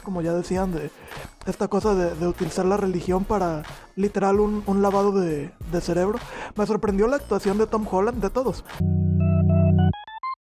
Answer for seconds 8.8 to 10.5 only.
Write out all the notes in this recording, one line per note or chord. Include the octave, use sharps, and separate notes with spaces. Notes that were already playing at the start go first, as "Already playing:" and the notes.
Already playing: F#2 D#3 F#3
E5
E5
F#5
G#5
A5
C6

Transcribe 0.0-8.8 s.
Como ya decían, de esta cosa de, de utilizar la religión para literal un, un lavado de, de cerebro. Me sorprendió la actuación de Tom Holland, de todos,